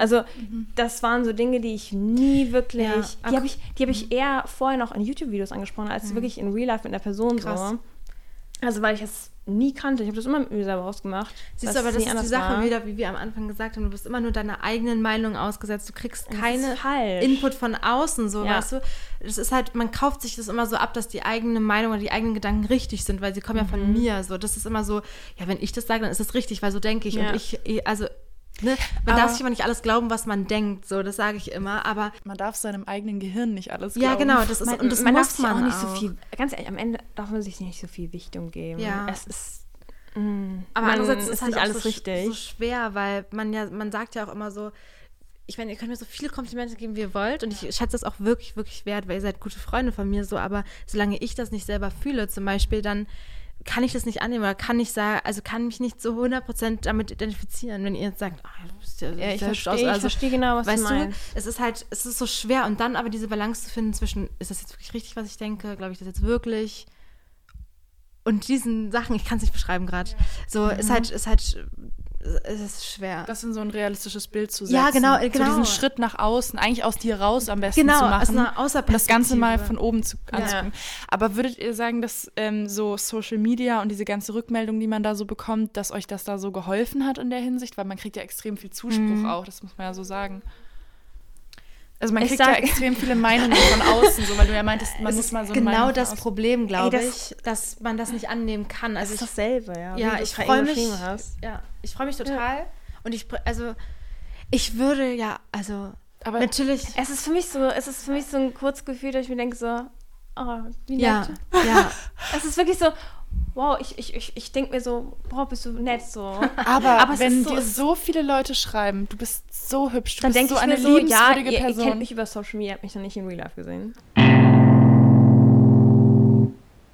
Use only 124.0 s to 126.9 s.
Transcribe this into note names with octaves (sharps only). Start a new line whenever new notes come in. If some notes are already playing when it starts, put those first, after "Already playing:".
A2 C3